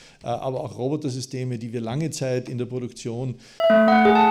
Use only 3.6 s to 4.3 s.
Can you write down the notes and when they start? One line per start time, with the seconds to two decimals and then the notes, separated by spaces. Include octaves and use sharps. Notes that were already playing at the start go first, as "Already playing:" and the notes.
Already playing: E5
3.70 A3
3.88 A3 F#5
4.05 G#4
4.15 A5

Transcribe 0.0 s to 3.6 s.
Äh, aber auch Robotersysteme, die wir lange Zeit in der Produktion